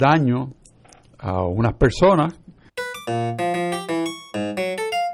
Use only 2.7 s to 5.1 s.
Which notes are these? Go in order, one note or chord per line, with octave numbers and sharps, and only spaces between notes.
B4
D6
A#2
F3
F3
G4
E3
C#6
G#2
F#3
A4
F5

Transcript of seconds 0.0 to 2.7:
daño a unas personas